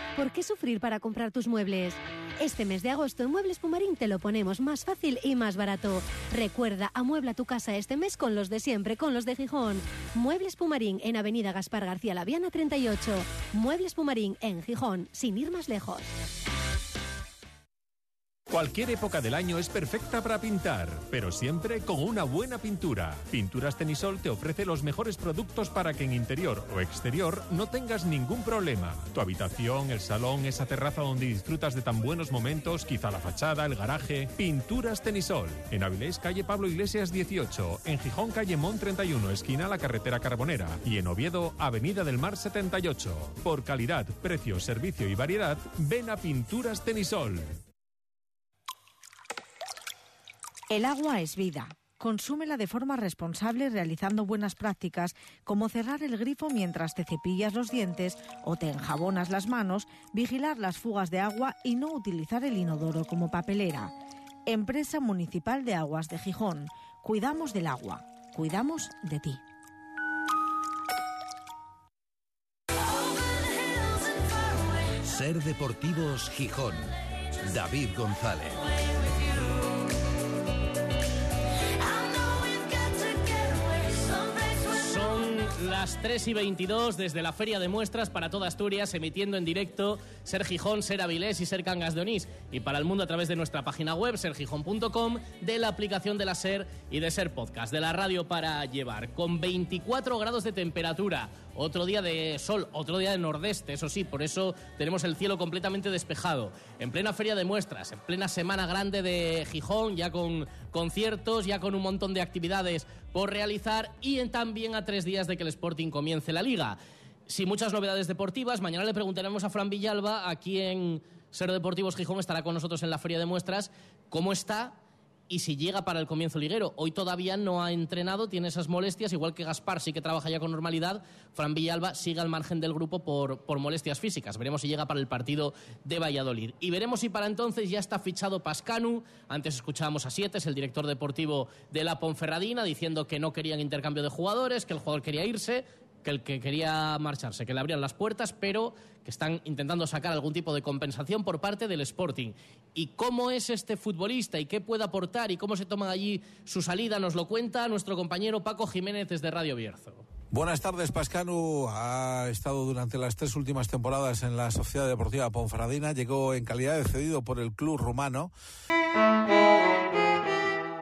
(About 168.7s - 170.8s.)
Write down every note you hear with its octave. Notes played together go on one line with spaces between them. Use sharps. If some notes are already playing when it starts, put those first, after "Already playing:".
Already playing: E4
A3
G#3 E4
F#3
F3 G#4
E3 G4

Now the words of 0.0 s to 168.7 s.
¿Por qué sufrir para comprar tus muebles? Este mes de agosto en Muebles Pumarín te lo ponemos más fácil y más barato. Recuerda, amuebla tu casa este mes con los de siempre, con los de Gijón. Muebles Pumarín en Avenida Gaspar García Laviana 38. Muebles Pumarín en Gijón, sin ir más lejos. Cualquier época del año es perfecta para pintar, pero siempre con una buena pintura. Pinturas Tenisol te ofrece los mejores productos para que en interior o exterior no tengas ningún problema. Tu habitación, el salón, esa terraza donde disfrutas de tan buenos momentos, quizá la fachada, el garaje. Pinturas Tenisol. En Avilés, calle Pablo Iglesias 18. En Gijón, calle Mon 31, esquina la carretera Carbonera. Y en Oviedo, Avenida del Mar 78. Por calidad, precio, servicio y variedad, ven a Pinturas Tenisol. El agua es vida. Consúmela de forma responsable realizando buenas prácticas como cerrar el grifo mientras te cepillas los dientes o te enjabonas las manos, vigilar las fugas de agua y no utilizar el inodoro como papelera. Empresa Municipal de Aguas de Gijón. Cuidamos del agua. Cuidamos de ti. Ser Deportivos Gijón. David González. Las 3 y 22 desde la Feria de Muestras para toda Asturias, emitiendo en directo Ser Gijón, Ser Avilés y Ser Cangas de Onís. Y para el mundo a través de nuestra página web, sergijón.com, de la aplicación de la Ser y de Ser Podcast, de la radio para llevar, con 24 grados de temperatura. Otro día de sol, otro día de nordeste, eso sí, por eso tenemos el cielo completamente despejado. En plena feria de muestras, en plena semana grande de Gijón, ya con conciertos, ya con un montón de actividades por realizar y en, también a tres días de que el Sporting comience la liga. Sin muchas novedades deportivas, mañana le preguntaremos a Fran Villalba, aquí en Ser Deportivos Gijón, estará con nosotros en la feria de muestras, cómo está y si llega para el comienzo liguero. Hoy todavía no ha entrenado, tiene esas molestias, igual que Gaspar sí que trabaja ya con normalidad, Fran Villalba sigue al margen del grupo por, por molestias físicas. Veremos si llega para el partido de Valladolid. Y veremos si para entonces ya está fichado Pascanu. Antes escuchábamos a Siete, es el director deportivo de la Ponferradina, diciendo que no querían intercambio de jugadores, que el jugador quería irse que el que quería marcharse, que le abrían las puertas, pero que están intentando sacar algún tipo de compensación por parte del Sporting. ¿Y cómo es este futbolista y qué puede aportar y cómo se toma allí su salida? Nos lo cuenta nuestro compañero Paco Jiménez desde Radio Bierzo. Buenas tardes, Pascanu. Ha estado durante las tres últimas temporadas en la Sociedad Deportiva Ponferradina. Llegó en calidad de cedido por el club rumano